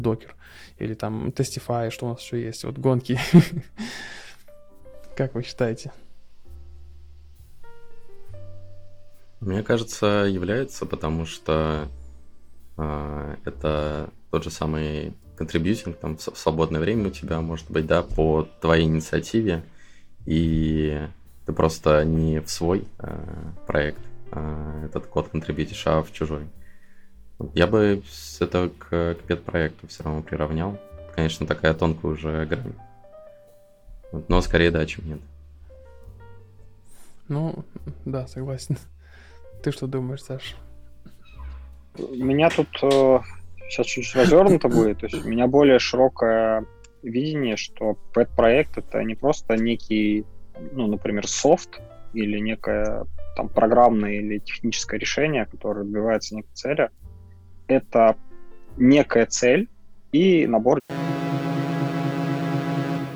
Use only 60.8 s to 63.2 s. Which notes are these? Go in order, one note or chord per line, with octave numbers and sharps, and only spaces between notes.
C#3 E3